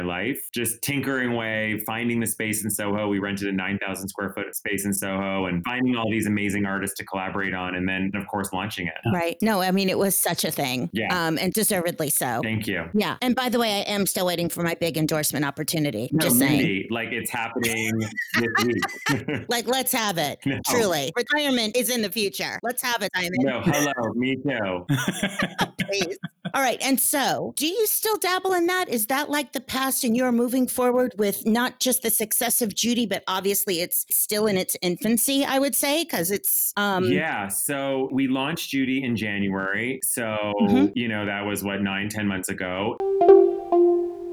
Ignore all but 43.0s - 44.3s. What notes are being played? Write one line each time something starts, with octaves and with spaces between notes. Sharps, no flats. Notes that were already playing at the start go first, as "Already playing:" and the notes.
Already playing: G4
F4
G4
F4